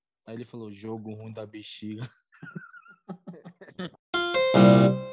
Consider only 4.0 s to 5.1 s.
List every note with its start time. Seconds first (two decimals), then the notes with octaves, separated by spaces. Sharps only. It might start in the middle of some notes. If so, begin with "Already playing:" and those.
4.14 F4
4.34 C5
4.54 C2 A#2 G3